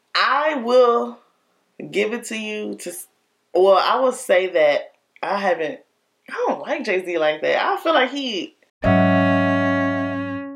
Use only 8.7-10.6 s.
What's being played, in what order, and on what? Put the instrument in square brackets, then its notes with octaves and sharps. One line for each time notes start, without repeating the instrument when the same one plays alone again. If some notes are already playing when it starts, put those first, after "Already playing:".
[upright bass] G#2 F#3 [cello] C#4 [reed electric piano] D#5 E5 F#5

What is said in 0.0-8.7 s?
I will give it to you to. Well, I will say that I haven't. I don't like Jay Z like that. I feel like he.